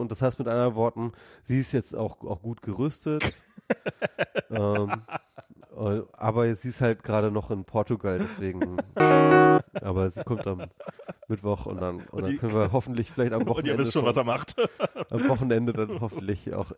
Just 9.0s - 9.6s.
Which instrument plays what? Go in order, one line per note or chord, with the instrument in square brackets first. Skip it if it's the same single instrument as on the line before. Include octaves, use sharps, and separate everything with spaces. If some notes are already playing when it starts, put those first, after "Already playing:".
Already playing: [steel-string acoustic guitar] D#3 [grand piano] F#4
[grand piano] C#4
F#4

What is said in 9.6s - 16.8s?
aber sie kommt am Mittwoch und dann und, und dann können wir hoffentlich vielleicht am Wochenende. Und ihr wisst schon, was er macht. am Wochenende dann hoffentlich auch.